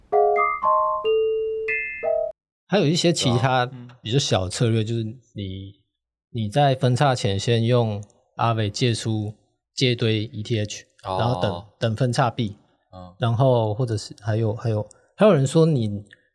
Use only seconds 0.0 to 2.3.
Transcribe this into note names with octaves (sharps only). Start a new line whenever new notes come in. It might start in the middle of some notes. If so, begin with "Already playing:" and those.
G#4 D#5 F5 F#5
D6 D#6 C7
D#5 A5 C6 C#6
A4 F7
A6 B6 C7 D#7 E7
A#4 D#5 E5 G5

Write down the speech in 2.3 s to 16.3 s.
还有一些其他嗯。比较小的策略，就是你你在分叉前先用阿伟借出 借一堆 ETH，、哦。然后等等分叉币，嗯。然后或者是还有还有还有人说你